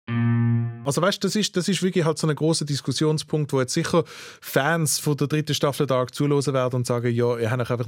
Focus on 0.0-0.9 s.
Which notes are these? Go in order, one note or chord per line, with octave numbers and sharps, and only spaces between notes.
A#2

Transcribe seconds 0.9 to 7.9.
Also weißt, das ist, das ist wirklich halt so ein großer Diskussionspunkt, wo jetzt sicher Fans von der dritten Staffel Dark zuhören werden und sagen, ja, ihr habt euch einfach